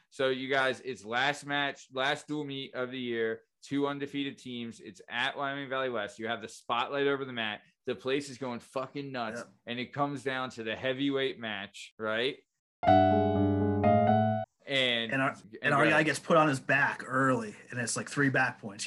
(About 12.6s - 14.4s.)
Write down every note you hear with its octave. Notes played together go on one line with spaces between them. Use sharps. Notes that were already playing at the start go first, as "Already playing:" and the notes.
F5
G2 E5 F#5
G#3
G2
G#3
A2 D#5 F5
A2 E5 F#5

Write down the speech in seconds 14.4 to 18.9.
And And our- and our guy gets put on his back early, and it's like three back points.